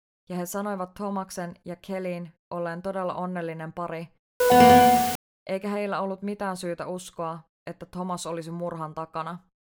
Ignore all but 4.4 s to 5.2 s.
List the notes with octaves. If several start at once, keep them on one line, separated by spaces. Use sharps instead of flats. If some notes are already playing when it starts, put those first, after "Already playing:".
Already playing: B4
B3 F#5
A#3
B3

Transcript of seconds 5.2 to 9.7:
eikä heillä ollut mitään syytä uskoa, että Thomas olisi murhan takana.